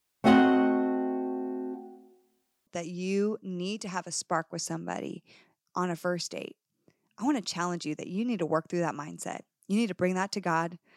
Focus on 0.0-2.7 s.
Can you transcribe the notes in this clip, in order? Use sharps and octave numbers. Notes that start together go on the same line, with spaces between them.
A3 C4 F#4 D#5 F5 F#5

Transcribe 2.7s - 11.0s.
that you need to have a spark with somebody on a first date, I want to challenge you that you need to work through that mindset. You need to bring that to God.